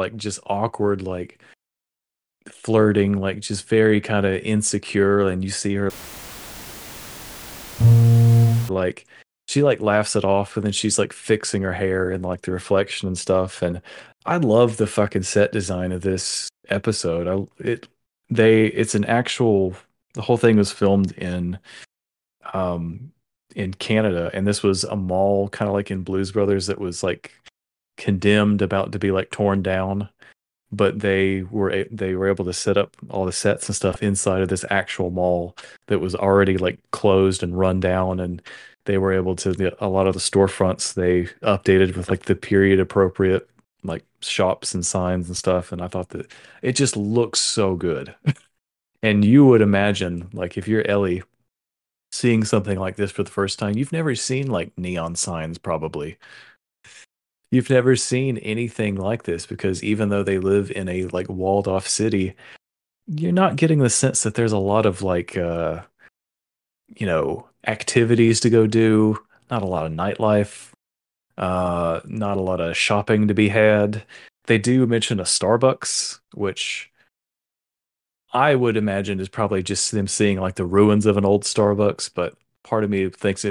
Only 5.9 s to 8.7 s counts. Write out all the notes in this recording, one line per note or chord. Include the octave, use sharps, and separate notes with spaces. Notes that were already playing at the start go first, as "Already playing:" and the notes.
A#2